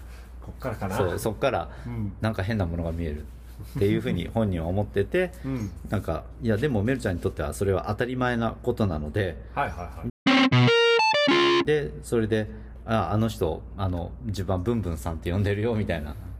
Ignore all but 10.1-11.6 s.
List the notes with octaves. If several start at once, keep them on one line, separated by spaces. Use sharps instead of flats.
C4 C#4
B2
A#4
A5
D5
C#4 F4